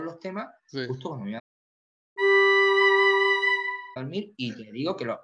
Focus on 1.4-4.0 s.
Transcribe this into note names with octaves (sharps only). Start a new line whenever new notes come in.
G4 B5